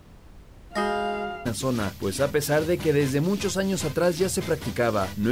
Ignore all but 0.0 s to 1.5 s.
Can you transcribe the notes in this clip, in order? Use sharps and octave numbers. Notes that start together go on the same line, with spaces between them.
G#3 F#4 F5 D#6 A#6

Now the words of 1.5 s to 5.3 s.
la zona, pues a pesar de que desde muchos años atrás ya se practicaba, no